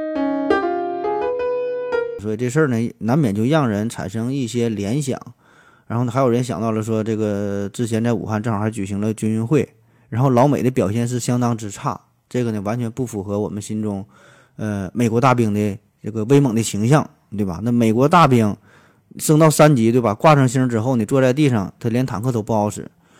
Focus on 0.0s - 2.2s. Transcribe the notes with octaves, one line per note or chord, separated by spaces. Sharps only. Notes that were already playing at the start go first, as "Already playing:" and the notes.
Already playing: D#4
C#4
G4
F4
G#4
B4
B4
A#4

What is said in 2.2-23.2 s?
所以这事儿呢，难免就让人产生一些联想。然后呢，还有人想到了说，这个之前在武汉正好还举行了军运会，然后老美的表现是相当之差，这个呢完全不符合我们心中，呃，美国大兵的这个威猛的形象，对吧？那美国大兵升到三级，对吧？挂上星之后呢，坐在地上，他连坦克都不好使，